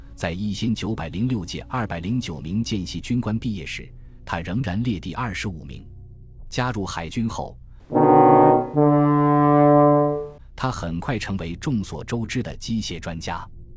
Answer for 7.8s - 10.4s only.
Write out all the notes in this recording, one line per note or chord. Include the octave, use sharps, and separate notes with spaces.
B2 D3 D#3 C#4
D3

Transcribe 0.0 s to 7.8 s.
在一千九百零六届二百零九名见习军官毕业时，他仍然列第二十五名。加入海军后。